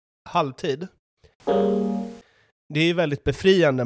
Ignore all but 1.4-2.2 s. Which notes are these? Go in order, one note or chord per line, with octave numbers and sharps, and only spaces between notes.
G3 A#3 C#4 G#4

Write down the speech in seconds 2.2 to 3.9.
det är ju väldigt befriande.